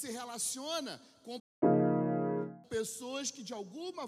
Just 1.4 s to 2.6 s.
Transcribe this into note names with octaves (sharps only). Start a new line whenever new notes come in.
C#3 F3 A#3 D#4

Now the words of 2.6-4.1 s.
pessoas que de alguma